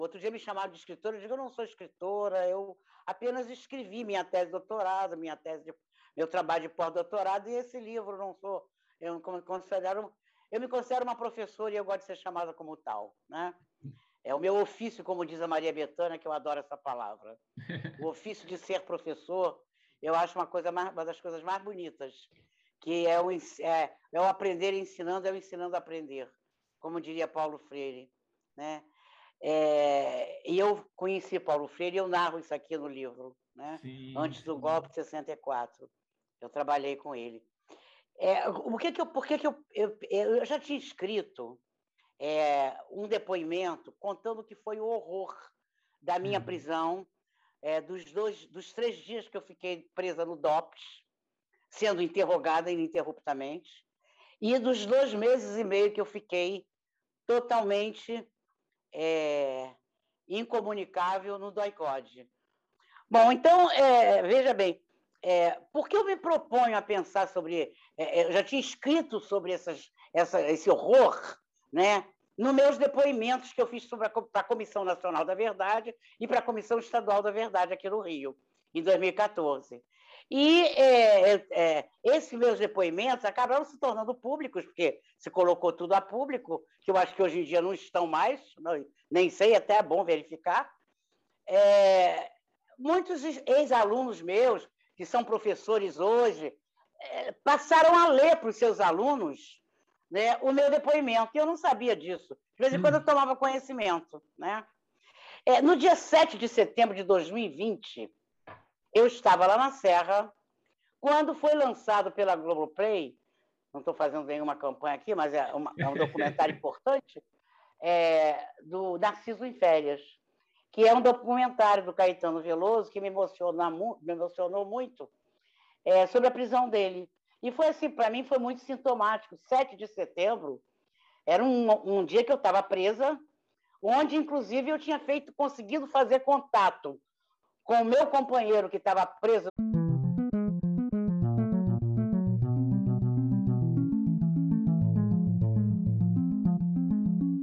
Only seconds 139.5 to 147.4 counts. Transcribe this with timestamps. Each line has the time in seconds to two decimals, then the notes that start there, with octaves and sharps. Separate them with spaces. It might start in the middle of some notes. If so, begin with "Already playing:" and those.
139.59 A3
139.74 E3
139.88 C3
140.03 F3
140.18 B3
140.33 G#3
140.48 F3
140.63 F3
140.78 B3
140.92 G#3
141.08 F3
141.22 A#2
141.38 A3
141.52 F#3
141.67 A#2
141.82 A#2
141.97 A3
142.12 F#3
142.27 A#2
142.42 B2
142.56 C4
142.71 G3
142.86 B2
143.02 B2
143.17 C4
143.32 G3
143.47 B2
143.61 E3
143.77 C#4
143.92 A3
144.06 E3
144.21 E3
144.36 C#4
144.51 A3
144.67 E3
144.81 A2
144.96 G#3
145.11 F3
145.27 A2
145.41 A2
145.56 G#3
145.70 F3
145.86 A2
146.00 F3
146.16 C4
146.31 G#3
146.45 F3
146.60 F3
146.76 C4
146.90 G#3
147.06 F3
147.21 C#4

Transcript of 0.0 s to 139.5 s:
outro dia me chamaram de escritora, eu digo eu não sou escritora, eu apenas escrevi minha tese de doutorado, minha tese de, meu trabalho de pós-doutorado e esse livro não sou, eu considero, eu me considero uma professora e eu gosto de ser chamada como tal, né? É o meu ofício, como diz a Maria Bethânia, que eu adoro essa palavra. O ofício de ser professor, eu acho uma coisa mais, uma das coisas mais bonitas que é o, é, é o aprender ensinando, é o ensinando a aprender, como diria Paulo Freire. Né? É, e eu conheci Paulo Freire, eu narro isso aqui no livro, né? Sim, antes do golpe de 64. Eu trabalhei com ele. É, o que que eu, por que, que eu, eu, eu já tinha escrito é, um depoimento contando que foi o horror da minha hum. prisão, é, dos, dois, dos três dias que eu fiquei presa no DOPS, sendo interrogada ininterruptamente, e dos dois meses e meio que eu fiquei totalmente é, incomunicável no DOICOD. Bom, então, é, veja bem, é, por que eu me proponho a pensar sobre. É, é, eu já tinha escrito sobre essas, essa, esse horror, né? Nos meus depoimentos que eu fiz para a Comissão Nacional da Verdade e para a Comissão Estadual da Verdade aqui no Rio, em 2014. E é, é, é, esses meus depoimentos acabaram se tornando públicos, porque se colocou tudo a público, que eu acho que hoje em dia não estão mais, não, nem sei, até é bom verificar. É, muitos ex-alunos meus, que são professores hoje, é, passaram a ler para os seus alunos né, o meu depoimento, e eu não sabia disso. De vez em quando eu hum. tomava conhecimento. Né? É, no dia 7 de setembro de 2020, eu estava lá na Serra, quando foi lançado pela Globoplay, não estou fazendo nenhuma campanha aqui, mas é, uma, é um documentário importante, é, do Narciso em Férias, que é um documentário do Caetano Veloso que me, emociona, me emocionou muito é, sobre a prisão dele. E foi assim, para mim foi muito sintomático. 7 de setembro era um, um dia que eu estava presa, onde inclusive eu tinha feito, conseguido fazer contato com o meu companheiro que estava preso